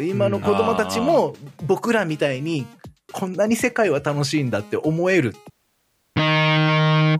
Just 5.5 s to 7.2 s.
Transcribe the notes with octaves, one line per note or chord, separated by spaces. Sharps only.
D#3 D#4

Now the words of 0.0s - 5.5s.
今の子供たちも僕らみたいに、こんなに世界は楽しいんだって思える